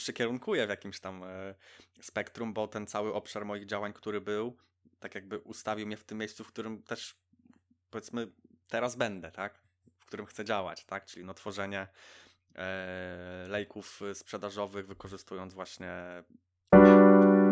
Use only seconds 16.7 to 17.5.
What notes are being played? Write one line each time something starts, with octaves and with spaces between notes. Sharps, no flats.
G3 D4 F#4 B4 D5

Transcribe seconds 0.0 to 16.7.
się kierunkuję w jakimś tam e, spektrum, bo ten cały obszar moich działań, który był, tak jakby ustawił mnie w tym miejscu, w którym też powiedzmy teraz będę, tak? W którym chcę działać, tak? Czyli no tworzenie e, lejków sprzedażowych, wykorzystując właśnie e,